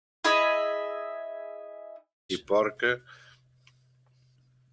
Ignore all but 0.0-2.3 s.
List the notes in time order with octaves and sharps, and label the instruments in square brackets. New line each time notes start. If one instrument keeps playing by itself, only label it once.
[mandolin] E4 G#4 D#5 E5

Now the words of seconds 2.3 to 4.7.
e porca.